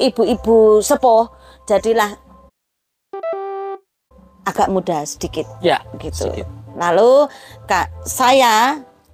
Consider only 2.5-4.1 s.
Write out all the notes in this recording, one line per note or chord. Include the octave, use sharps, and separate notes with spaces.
G4
E5
G4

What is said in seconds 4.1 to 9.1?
agak muda sedikit Ya, gitu. sedikit. Lalu Kak, saya